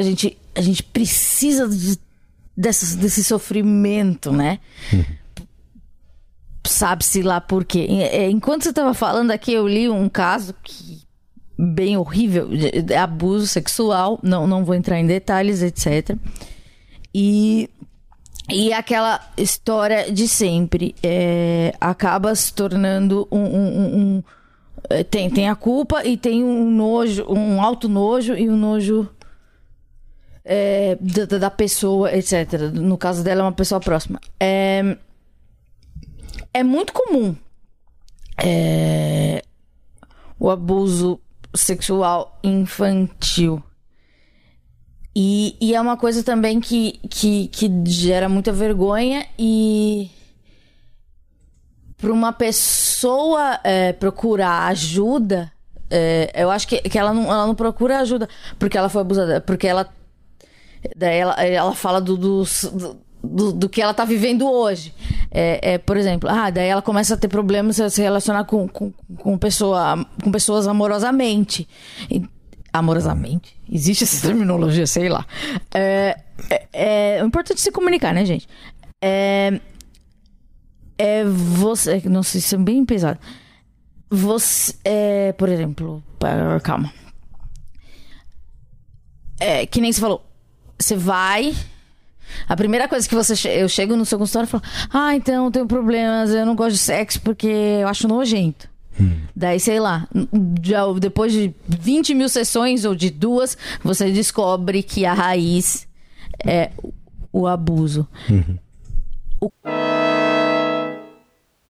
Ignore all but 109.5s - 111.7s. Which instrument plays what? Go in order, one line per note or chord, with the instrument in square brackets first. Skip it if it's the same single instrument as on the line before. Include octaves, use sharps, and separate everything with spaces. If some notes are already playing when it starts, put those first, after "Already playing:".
[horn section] D#3 A3 B3 D#4 G#4 E5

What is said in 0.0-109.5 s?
a gente, a gente precisa de, desse, desse sofrimento, né? Sabe-se lá por quê. É, Enquanto você tava falando aqui, eu li um caso que bem horrível, de- de abuso sexual, não, não vou entrar em detalhes, etc. E, e aquela história de sempre é, acaba se tornando um. um- um- um- é, tem, tem a culpa e tem um nojo, um alto nojo e um nojo é, da, da- pessoa, etc. No caso dela, é uma pessoa próxima. É, é muito comum é, o abuso sexual infantil. E, e é uma coisa também que, que, que gera muita vergonha e para uma pessoa é, procurar ajuda, é, eu acho que, que ela, não, ela não procura ajuda porque ela foi abusada, porque ela daí ela, ela fala do, do, do, do que ela tá vivendo hoje. É, é, por exemplo, ah, daí ela começa a ter problemas a se relacionar com, com, com, pessoa, com pessoas amorosamente. E- amorosamente? Existe essa terminologia, sei lá. É, é, é, o importante é se comunicar, né, gente? É, é você. Não sei se é bem pesado. Você. É, por exemplo. Calma. É, que nem você falou. Você vai. A primeira coisa que você. che- Eu chego no seu consultório e falo: Ah, então eu tenho problemas, eu não gosto de sexo porque eu acho nojento. Daí, sei lá, já depois de 20 mil sessões ou de duas, você descobre que a raiz é o abuso. O